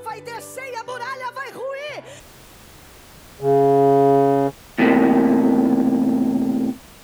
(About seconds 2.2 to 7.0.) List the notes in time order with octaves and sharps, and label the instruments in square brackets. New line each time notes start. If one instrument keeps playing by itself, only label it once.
[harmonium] C#3
[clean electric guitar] E2 A2 C3 A#3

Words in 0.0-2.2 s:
vai descer e a muralha vai ruir.